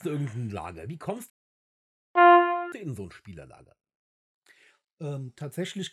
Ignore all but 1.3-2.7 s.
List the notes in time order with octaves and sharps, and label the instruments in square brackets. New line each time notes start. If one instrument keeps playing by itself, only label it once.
[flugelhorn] F4